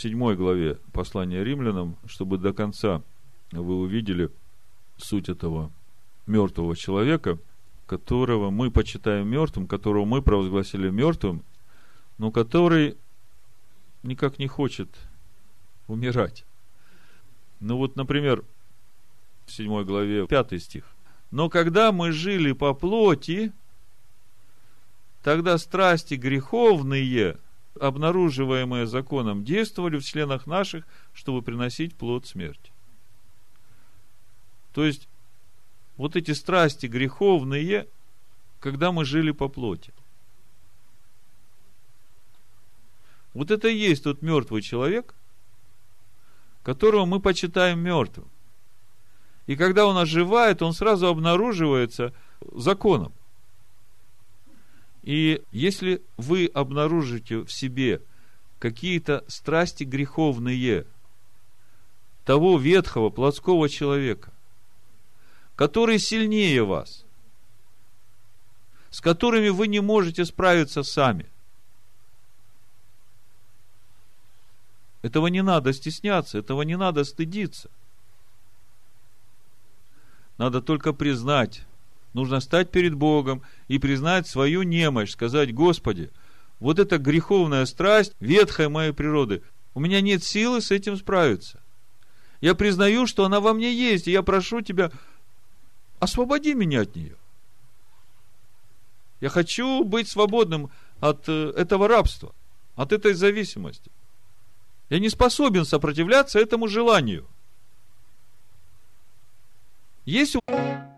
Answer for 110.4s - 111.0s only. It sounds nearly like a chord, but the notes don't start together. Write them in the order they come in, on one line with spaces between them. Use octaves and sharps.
B3 C#4 C#3